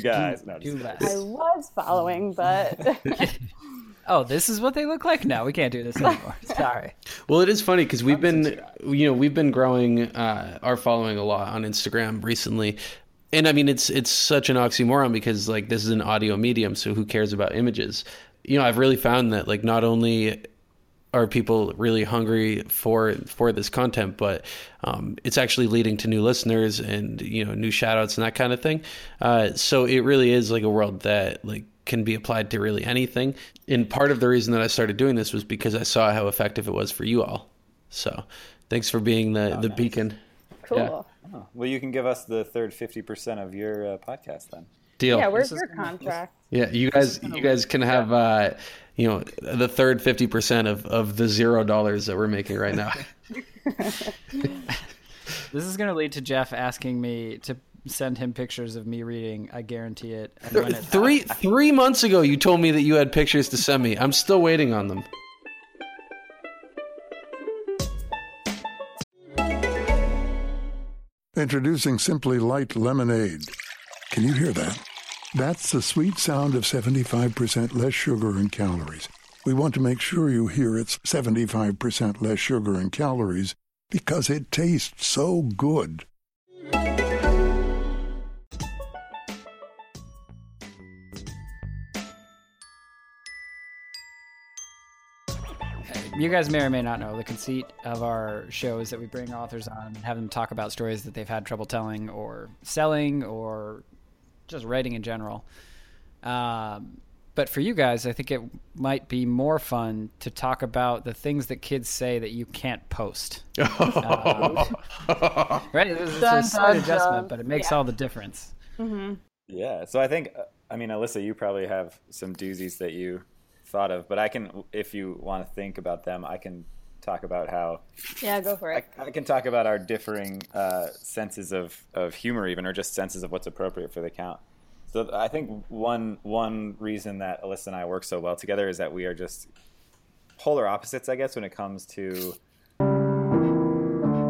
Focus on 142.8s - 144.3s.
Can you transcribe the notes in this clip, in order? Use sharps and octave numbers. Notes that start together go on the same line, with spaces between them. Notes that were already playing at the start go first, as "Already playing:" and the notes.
Already playing: C#2 C#3 G3
F2 E3 A#3 E4
D3 A3 D4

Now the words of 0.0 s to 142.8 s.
guys. No, do less. I was following, but. oh, this is what they look like. No, we can't do this anymore. Sorry. Well, it is funny because we've been, you know, we've been growing uh, our following a lot on Instagram recently, and I mean, it's it's such an oxymoron because like this is an audio medium, so who cares about images? You know, I've really found that like not only are people really hungry for for this content, but um, it's actually leading to new listeners and you know new shoutouts and that kind of thing. Uh, so it really is like a world that like can be applied to really anything. And part of the reason that I started doing this was because I saw how effective it was for you all. So thanks for being the Oh, the nice. beacon. Cool. Yeah. Oh, well, you can give us the third fifty percent of your uh, podcast then. Deal. Yeah, where's This is your contract? Yeah, you guys, you guys can have, uh, you know, the third fifty percent of of the zero dollars that we're making right now. This is going to lead to Jeff asking me to send him pictures of me reading. I guarantee it. And when it three three months ago, you told me that you had pictures to send me. I'm still waiting on them. Introducing Simply Light Lemonade. Can you hear that? That's the sweet sound of 75% less sugar and calories. We want to make sure you hear it's 75% less sugar and calories because it tastes so good. you guys may or may not know the conceit of our show is that we bring authors on and have them talk about stories that they've had trouble telling or selling or just writing in general. Um, but for you guys, I think it might be more fun to talk about the things that kids say that you can't post. Um, right? This is a slight adjustment, but it makes Yeah. all the difference. Yeah. So I think, uh, I mean, Alyssa, you probably have some doozies that you thought of, but I can, if you want to think about them, I can talk about how Yeah, go for it. I can talk about our differing uh, senses of, of humor, even, or just senses of what's appropriate for the count. So I think one one reason that Alyssa and I work so well together is that we are just polar opposites, I guess, when it comes to.